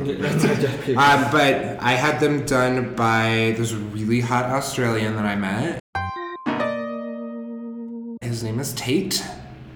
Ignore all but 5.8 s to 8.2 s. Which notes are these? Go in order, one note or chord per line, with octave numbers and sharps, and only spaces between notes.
F#2 G5 C6
F4 A#6
F#2 B2 D3 A#3
D5 D#5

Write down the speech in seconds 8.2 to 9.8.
His name is Tate.